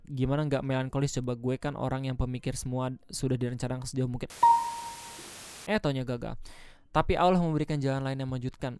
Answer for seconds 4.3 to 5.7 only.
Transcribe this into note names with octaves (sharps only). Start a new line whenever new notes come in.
A#5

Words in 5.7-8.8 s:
Eh taunya gagal. Tapi Allah memberikan jalan lain yang mengejutkan.